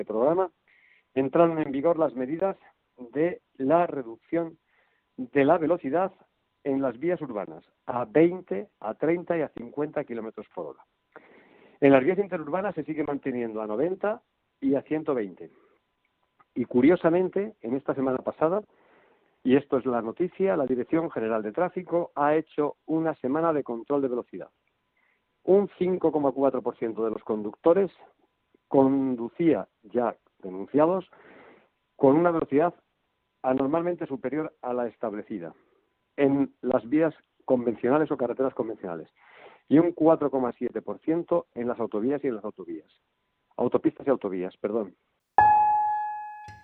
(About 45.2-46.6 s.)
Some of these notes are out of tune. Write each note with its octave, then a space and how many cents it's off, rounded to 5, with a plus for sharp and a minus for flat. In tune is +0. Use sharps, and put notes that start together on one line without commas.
G#5 +25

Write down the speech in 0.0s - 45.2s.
programa, entraron en vigor las medidas de la reducción de la velocidad en las vías urbanas a 20, a 30 y a 50 kilómetros por hora. En las vías interurbanas se sigue manteniendo a 90 y a 120. Y curiosamente, en esta semana pasada, y esto es la noticia, la Dirección General de Tráfico ha hecho una semana de control de velocidad un 5,4% de los conductores conducía ya denunciados con una velocidad anormalmente superior a la establecida en las vías convencionales o carreteras convencionales y un 4,7% en las autovías y en las autovías. Autopistas y autovías, perdón.